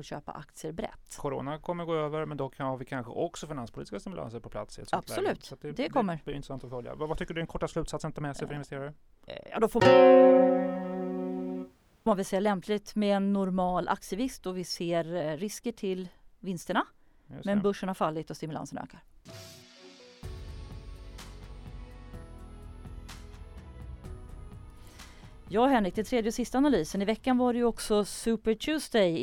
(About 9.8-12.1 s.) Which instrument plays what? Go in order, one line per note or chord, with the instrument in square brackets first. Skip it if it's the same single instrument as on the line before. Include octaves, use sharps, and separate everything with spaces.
[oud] F#3 C4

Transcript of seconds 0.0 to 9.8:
köpa aktier brett. Corona kommer gå över men då har vi kanske också finanspolitiska stimulanser på plats. Absolut, det, det, kommer. Det blir intressant att följa. Vad, vad tycker du är den korta slutsatsen att ta med sig för eh, investerare? Ja, då får